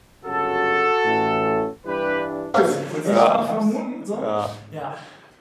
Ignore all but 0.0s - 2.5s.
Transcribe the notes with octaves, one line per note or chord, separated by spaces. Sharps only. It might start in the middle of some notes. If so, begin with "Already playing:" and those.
G1 F#2 C#3 F#4 A4
A1 A2 E3 A3 C#4
G2 E3 G3 D4 G4 B4